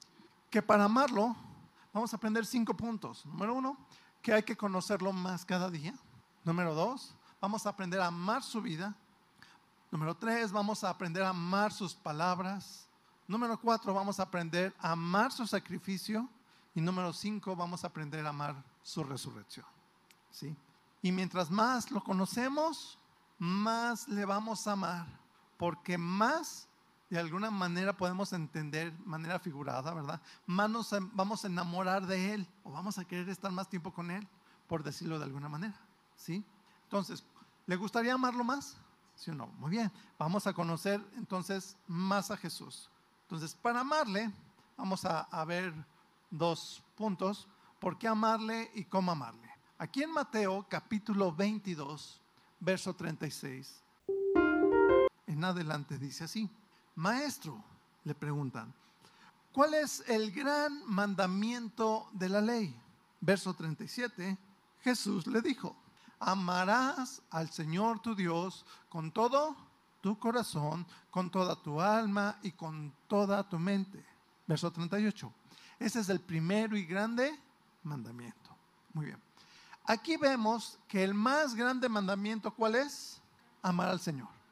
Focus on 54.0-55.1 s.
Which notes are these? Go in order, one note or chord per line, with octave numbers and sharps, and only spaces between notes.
G4
D#4 F4
G4
A#4
F4 C5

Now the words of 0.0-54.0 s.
que para amarlo, vamos a aprender cinco puntos. Número uno, que hay que conocerlo más cada día. Número dos, vamos a aprender a amar su vida. Número tres, vamos a aprender a amar sus palabras. Número cuatro, vamos a aprender a amar su sacrificio. Y número cinco, vamos a aprender a amar su resurrección. ¿Sí? Y mientras más lo conocemos, más le vamos a amar. Porque más, de alguna manera, podemos entender, manera figurada, ¿verdad? Más nos vamos a enamorar de Él o vamos a querer estar más tiempo con Él, por decirlo de alguna manera. ¿Sí? Entonces, ¿le gustaría amarlo más? ¿Sí o no? Muy bien. Vamos a conocer entonces más a Jesús. Entonces, para amarle, vamos a, a ver dos puntos. ¿Por qué amarle y cómo amarle? Aquí en Mateo capítulo 22, verso 36,